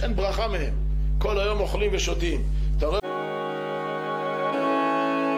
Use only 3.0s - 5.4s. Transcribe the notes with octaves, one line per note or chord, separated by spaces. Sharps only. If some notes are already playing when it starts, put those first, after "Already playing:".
D#3 G#3 C#4 F#4 C#5
E3 A3 C#4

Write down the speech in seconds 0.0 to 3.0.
אין ברכה מהם. כל היום אוכלים ושותים. אתה רואה